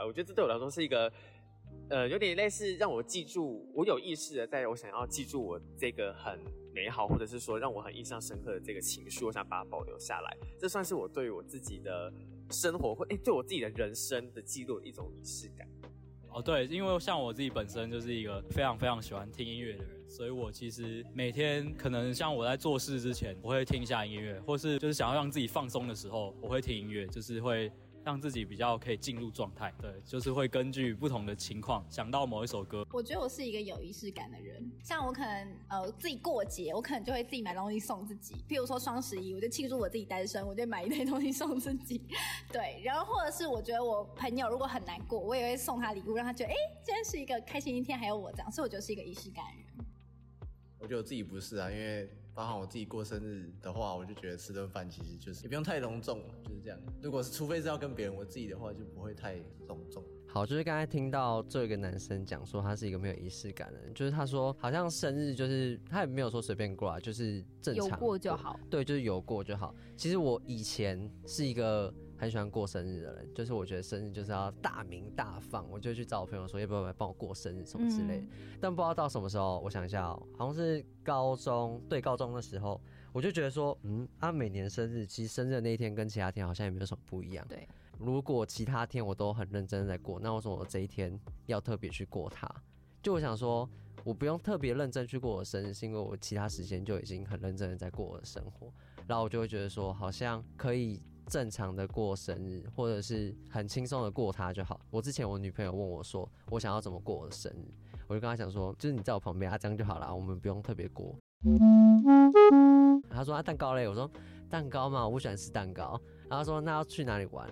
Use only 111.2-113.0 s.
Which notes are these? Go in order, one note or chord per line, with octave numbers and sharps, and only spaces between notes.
D2
A3
C#4
G#4
C#4